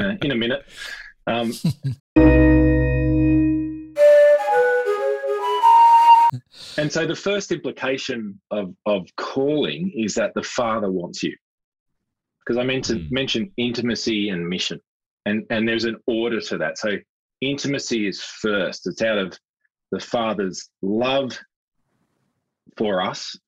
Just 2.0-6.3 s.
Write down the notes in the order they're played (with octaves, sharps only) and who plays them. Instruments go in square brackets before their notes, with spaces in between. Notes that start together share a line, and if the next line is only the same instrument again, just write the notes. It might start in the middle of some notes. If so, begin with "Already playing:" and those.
[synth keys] B1 C3 D#4 B4 A#6 D#7
[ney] D5
G#5
B4
G#4
C#5
G#4
B5
A#5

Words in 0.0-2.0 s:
know, in a minute." Um,